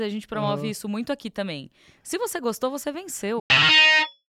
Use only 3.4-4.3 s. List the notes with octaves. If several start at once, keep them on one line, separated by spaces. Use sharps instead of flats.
C3
D3
D#3
D#4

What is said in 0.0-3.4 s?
a gente promove Uhum. isso muito aqui também. Se você gostou, você venceu.